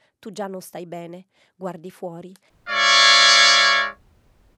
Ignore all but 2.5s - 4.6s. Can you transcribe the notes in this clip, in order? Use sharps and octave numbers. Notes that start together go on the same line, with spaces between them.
G#3 E4 C#5 D5 F5 C#6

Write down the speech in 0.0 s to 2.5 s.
Tu già non stai bene, guardi fuori